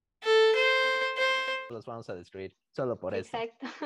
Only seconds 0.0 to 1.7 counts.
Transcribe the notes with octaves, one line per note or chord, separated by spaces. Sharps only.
A4
C5
C5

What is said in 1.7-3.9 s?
los vamos a destruir. Solo por eso. Exacto.